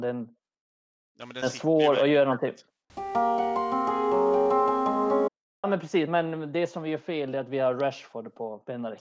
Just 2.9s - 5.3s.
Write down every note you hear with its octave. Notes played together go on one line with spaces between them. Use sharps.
G4
A#3
F#5
C6
C4
G#4
F#3
G5
C4
G#5
G#3
C#4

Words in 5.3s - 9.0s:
Ja, men precis. Men det som vi gör fel är att vi har Rashford på Benarek.